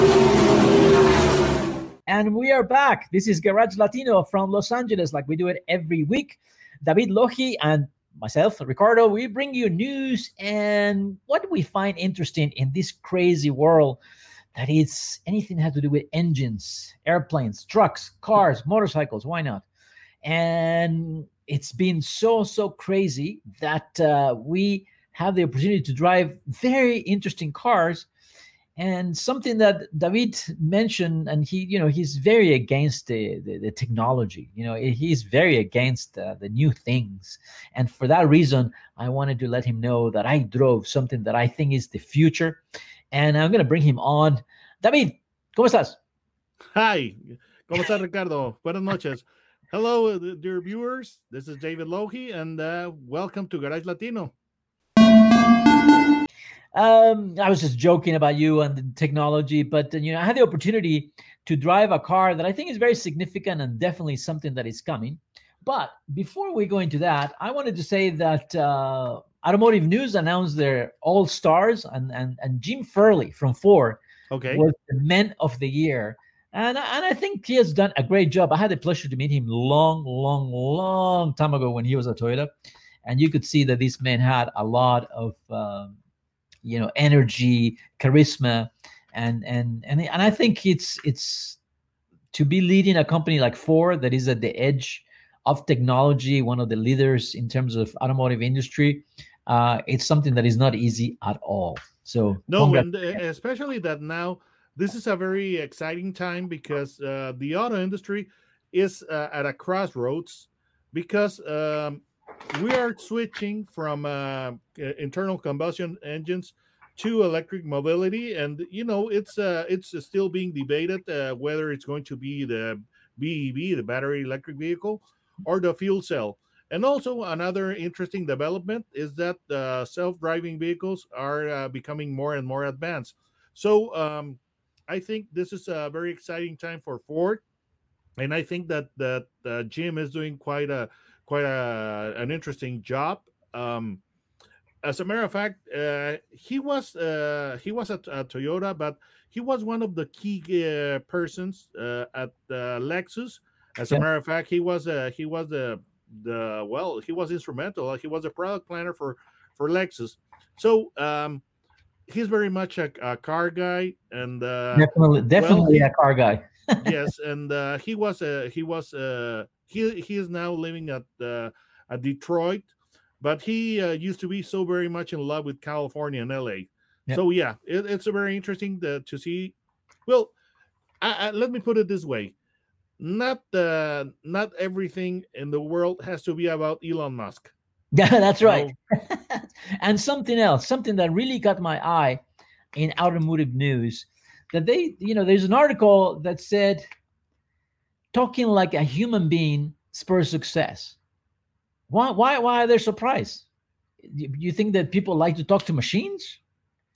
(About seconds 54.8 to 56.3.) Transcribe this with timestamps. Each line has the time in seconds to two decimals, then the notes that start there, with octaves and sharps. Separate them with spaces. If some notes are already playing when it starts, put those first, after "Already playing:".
54.97 A3
55.31 A#3
55.66 D4
55.89 D4